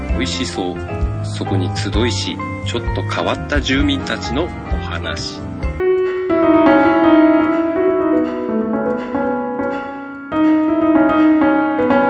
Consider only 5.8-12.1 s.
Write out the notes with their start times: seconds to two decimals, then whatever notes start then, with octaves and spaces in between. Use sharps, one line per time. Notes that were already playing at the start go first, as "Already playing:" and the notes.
Already playing: F#4
6.30 E4
6.42 D#4
6.54 D#4
6.66 C#4
6.85 E4
7.04 D#4
7.40 E4
7.76 F#4
7.88 E4
8.00 D#4
8.13 B3
8.49 A3
8.62 A3
8.73 C#4
8.86 B3
9.15 C#4
9.22 B3
9.59 C#4
10.32 D#4
10.68 E4
10.81 D#4
10.95 C#4
11.09 D#4
11.41 C#4
11.78 B3
11.90 C#4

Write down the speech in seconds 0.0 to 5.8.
美味しそう。そこに集いしちょっと変わった住民たちのお話。